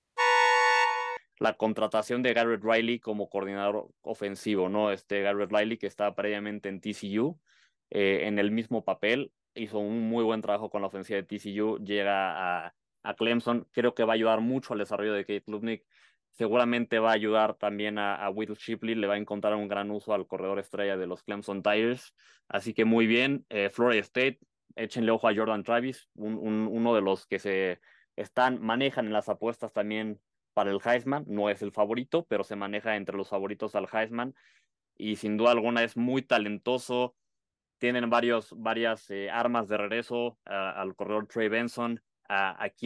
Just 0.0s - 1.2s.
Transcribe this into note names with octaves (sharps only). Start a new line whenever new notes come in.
B4 A5 A#5 C#6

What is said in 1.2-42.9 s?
la contratación de Garrett Riley como coordinador ofensivo, ¿no? Este Garrett Riley que estaba previamente en TCU. Eh, en el mismo papel, hizo un muy buen trabajo con la ofensiva de TCU, llega a, a Clemson, creo que va a ayudar mucho al desarrollo de Kate Lubnik, seguramente va a ayudar también a, a Will Shipley, le va a encontrar un gran uso al corredor estrella de los Clemson Tigers, así que muy bien, eh, Florida State, échenle ojo a Jordan Travis, un, un, uno de los que se están, manejan en las apuestas también para el Heisman, no es el favorito, pero se maneja entre los favoritos al Heisman, y sin duda alguna es muy talentoso, tienen varios, varias eh, armas de regreso al corredor Trey Benson, a, a